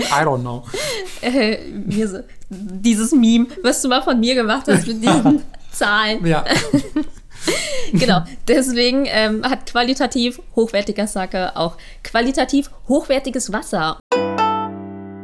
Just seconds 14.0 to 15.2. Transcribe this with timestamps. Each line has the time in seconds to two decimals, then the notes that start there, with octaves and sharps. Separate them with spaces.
14.12 G2 G3 E4 G4 B4
14.38 A4